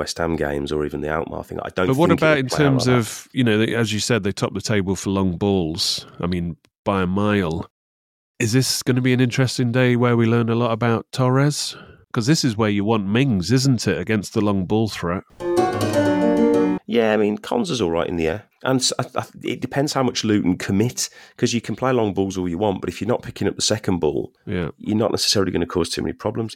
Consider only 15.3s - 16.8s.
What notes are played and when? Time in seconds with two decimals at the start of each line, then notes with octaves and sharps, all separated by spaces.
15.40 F3
15.56 A#3 F#4
15.73 G#2
15.81 D#4
15.89 G#2 D4
16.05 F#3
16.21 A#3
16.37 A#3
16.54 F#3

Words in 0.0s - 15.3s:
West Ham games, or even the Alkmaar thing. I don't. But what about in terms like of you know, they- as you said, they top the table for long balls. I mean, by a mile. Is this going to be an interesting day where we learn a lot about Torres? Because this is where you want Mings, isn't it, against the long ball threat?